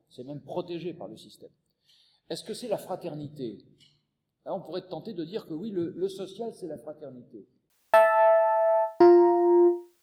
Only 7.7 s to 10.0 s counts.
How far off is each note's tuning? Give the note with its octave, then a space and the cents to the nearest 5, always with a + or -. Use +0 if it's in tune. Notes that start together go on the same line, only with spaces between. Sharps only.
E5 +0 A5 -5
F4 +0 A#5 +0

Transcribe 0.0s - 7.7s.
C'est même protégé par le système. Est-ce que c'est la fraternité? Là, on pourrait tenter de dire que oui, le, le social, c'est la fraternité.